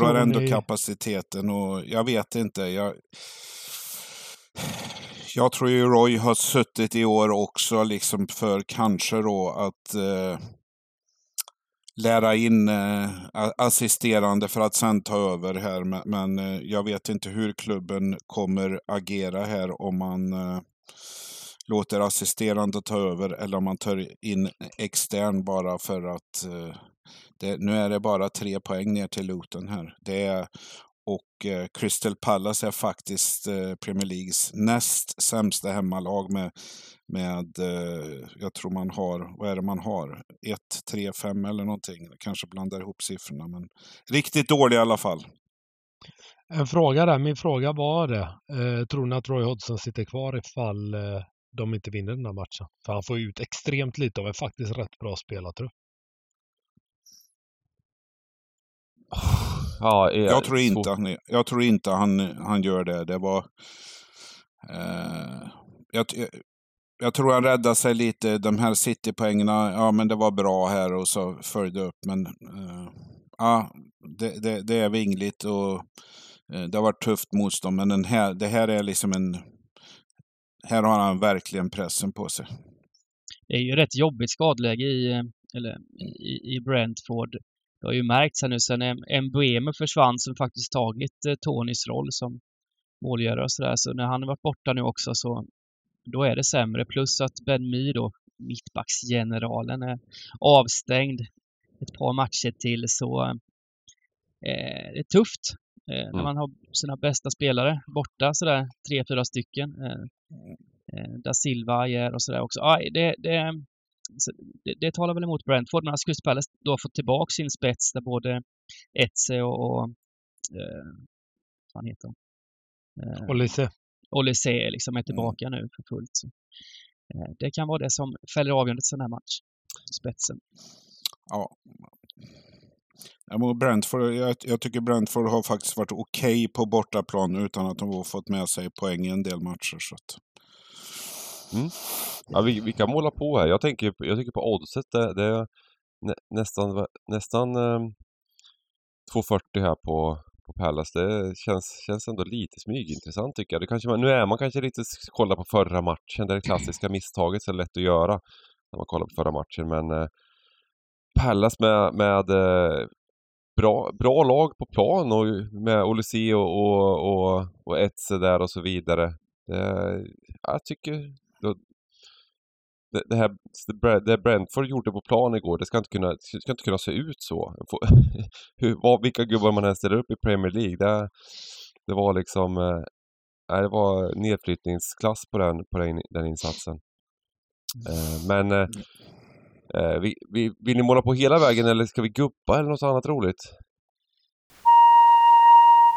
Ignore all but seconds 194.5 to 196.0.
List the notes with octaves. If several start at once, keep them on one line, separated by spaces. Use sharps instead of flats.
A#5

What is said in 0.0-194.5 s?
har ändå ni... kapaciteten och jag vet inte. Jag, jag tror ju Roy har suttit i år också liksom för kanske då att eh, lära in eh, assisterande för att sen ta över här. Men, men eh, jag vet inte hur klubben kommer agera här om man eh, låter assisterande ta över eller om man tar in extern bara för att eh, det, nu är det bara tre poäng ner till Luton här. Det är och eh, Crystal Palace är faktiskt eh, Premier Leagues näst sämsta hemmalag med, med eh, jag tror man har, vad är det man har? 1, 3, 5 eller någonting. Kanske blandar ihop siffrorna men riktigt dålig i alla fall. En fråga där, min fråga var det. Eh, tror ni att Roy Hodgson sitter kvar ifall eh, de inte vinner den här matchen? För han får ut extremt lite av en faktiskt rätt bra spelartrupp. Ja, är- Jag tror inte, han, jag tror inte han, han gör det. Det var... Eh, jag, jag tror han räddade sig lite. De här City-poängerna, ja men det var bra här och så följde upp. Men eh, ja, det, det, det är vingligt och eh, det har varit tufft motstånd. Men den här, det här är liksom en... Här har han verkligen pressen på sig. Det är ju rätt jobbigt skadeläge i, eh, eller, i, i Brentford. Det har ju märkts här nu sen Em- Mbeumo försvann som faktiskt tagit eh, Tonys roll som målgörare och sådär. Så när han har varit borta nu också så då är det sämre. Plus att Ben Mee då, mittbacksgeneralen, är avstängd ett par matcher till så eh, det är tufft eh, när Mm. man har sina bästa spelare borta sådär tre, fyra stycken. Eh, eh, da Silva, Ajer och sådär också. Aj, det, det, det, det talar väl emot Brentford, men Crystal Palace då har fått tillbaka sin spets där både Etze och, och eh, vad fan heter? Eh, Och Lise, Olise liksom är tillbaka nu för fullt. Så, eh, det kan vara det som fäller avgörandet i sån här match. Spetsen. Ja. Brentford, jag, jag tycker Brentford har faktiskt varit okej på bortaplan utan att de har fått med sig poäng i en del matcher. Så att, Ja, vi, vi kan måla på här. Jag tänker, jag tycker på oddset, det, det är nä, nästan, nästan eh, 2,40 här på, på Palace. Det känns, känns ändå lite smygintressant tycker jag. Det kanske, man- nu är man kanske lite kolla på förra matchen, det är det klassiska misstaget så lätt att göra när man kollar på förra matchen. Men eh, Palace med, med eh, bra, bra lag på plan och med Olise och, och, och, och Etze där och så vidare. Det, jag tycker det, det här det Brentford gjorde på plan igår, det ska inte kunna, ska inte kunna se ut så. Hur, vad, vilka gubbar man än ställer upp i Premier League, det, det var liksom eh, nej, det var nedflyttningsklass på den, på den, den insatsen. Eh, men eh, eh, vi, vi, vill ni måla på hela vägen eller ska vi guppa eller något annat roligt?